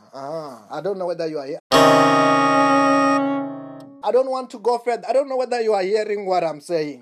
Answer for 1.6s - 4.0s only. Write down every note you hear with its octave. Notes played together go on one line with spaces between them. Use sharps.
C3 D#3 C#4 D#5